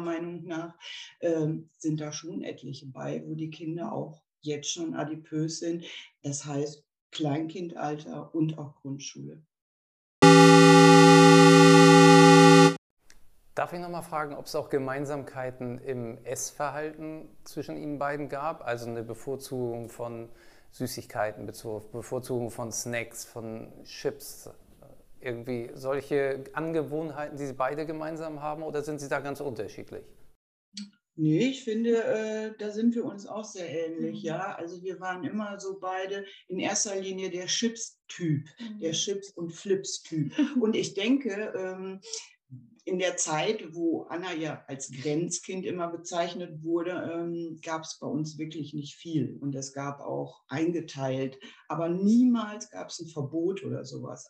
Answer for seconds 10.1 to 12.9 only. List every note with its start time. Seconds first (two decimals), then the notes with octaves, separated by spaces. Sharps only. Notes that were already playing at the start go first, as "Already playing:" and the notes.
10.22 E3 C#4 G4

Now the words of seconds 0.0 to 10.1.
Meinung nach, ähm, sind da schon etliche bei, wo die Kinder auch jetzt schon adipös sind. Das heißt Kleinkindalter und auch Grundschule.